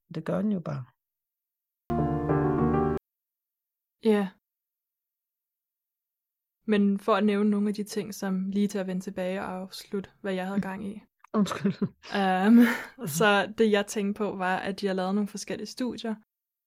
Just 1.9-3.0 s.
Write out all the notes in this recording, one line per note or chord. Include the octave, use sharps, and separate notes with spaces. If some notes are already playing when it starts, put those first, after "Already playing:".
Already playing: D#2 F4
D3
D3 G4
F#4
D#2 F#4
G4